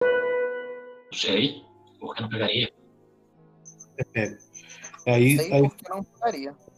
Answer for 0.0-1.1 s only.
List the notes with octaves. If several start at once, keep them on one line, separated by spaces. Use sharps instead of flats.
B4